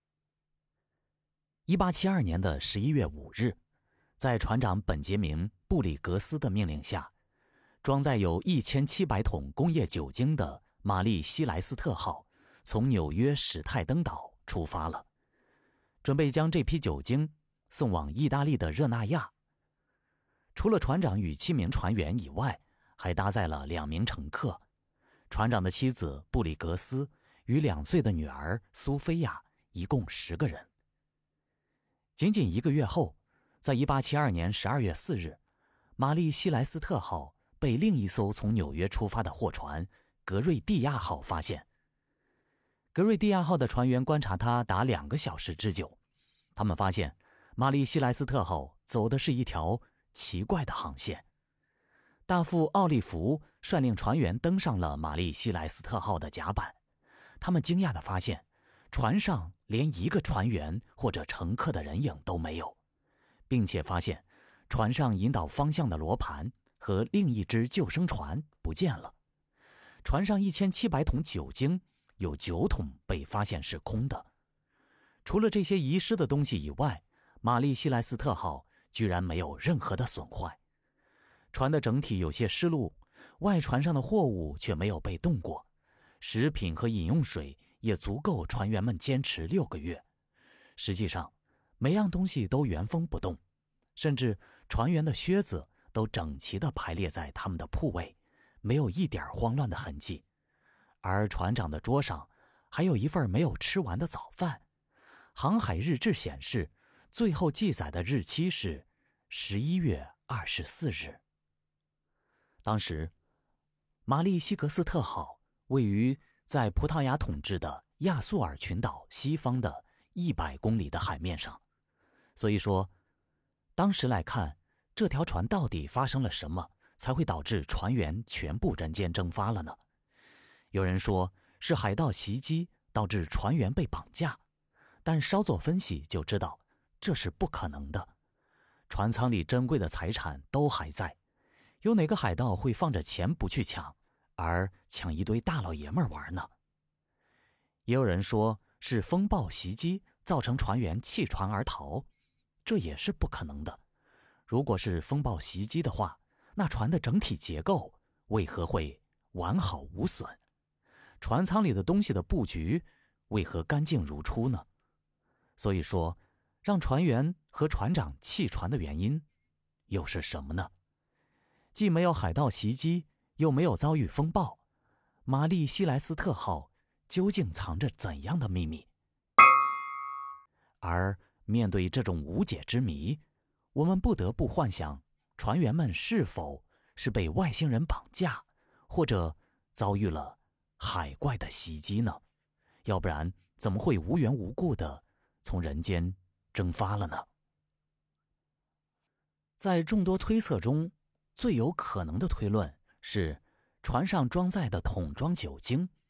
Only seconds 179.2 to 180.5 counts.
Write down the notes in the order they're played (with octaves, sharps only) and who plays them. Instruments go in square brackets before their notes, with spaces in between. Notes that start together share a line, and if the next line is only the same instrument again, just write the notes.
[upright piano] C#6 D#6 E6 C7 C#7 D#7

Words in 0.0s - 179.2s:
一八七二年的十一月五日，在船长本杰明·布里格斯的命令下，装载有一千七百桶工业酒精的玛丽西莱斯特号从纽约史泰登岛。出发了，准备将这批酒精送往意大利的热那亚。除了船长与七名船员以外，还搭载了两名乘客：船长的妻子布里格斯与两岁的女儿苏菲亚，一共十个人。仅仅一个月后，在一八七二年十二月四日，玛丽西莱斯特号被另一艘从纽约出发的货船格瑞蒂亚号发现。格瑞蒂亚号的船员观察它达两个小时之久，他们发现玛丽西莱斯特号走的是一条奇怪的航线。大副奥利弗率领船员登上了玛丽西莱斯特号的甲板，他们惊讶地发现，船上连一个船员或者乘客的人影都没有，并且发现船上引导方向的罗盘和另一只救生船不见了，船上一千七百桶酒精。有酒桶被发现是空的，除了这些遗失的东西以外，玛丽西莱斯特号居然没有任何的损坏。船的整体有些失路，外船上的货物却没有被动过，食品和饮用水也足够船员们坚持六个月。实际上，每样东西都原封不动，甚至船员的靴子都整齐地排列在他们的铺位，没有一点慌乱的痕迹。而船长的桌上还有一份没有吃完的早饭。航海日志显示，最后记载的日期是十一月二十四日。当时，玛丽西格斯特号位于在葡萄牙统治的亚速尔群岛西方的一百公里的海面上，所以说，当时来看，这条船到底发生了什么，才会导致船员全部人间蒸发了呢？有人说是海盗袭击导致船员被绑架，但稍作分析就知道这是不可能的。船舱里珍贵的财产都还在，有哪个海盗会放着钱不去抢，而抢一堆大老爷们玩呢？也有人说是风暴袭击造成船员弃船而逃，这也是不可能的。如果是风暴袭击的话，那船的整体结构为何会完好无损？船舱里的东西的布局为何干净如初呢？所以说，让船员和船长弃船的原因又是什么呢？既没有海盗袭击，又没有遭遇风暴，玛丽西莱斯特号究竟藏着怎样的秘密？